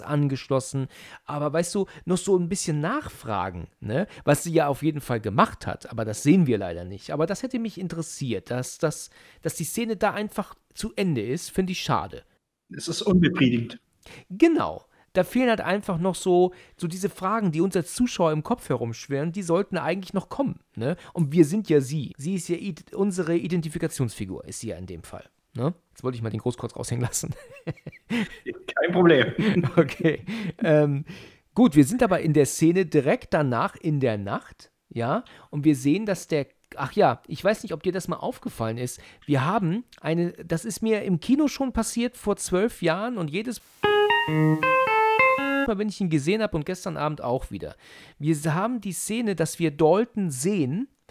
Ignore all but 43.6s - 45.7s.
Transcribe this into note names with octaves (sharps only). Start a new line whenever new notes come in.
G#4
A#5
D#3
C5
A4
C5
C#4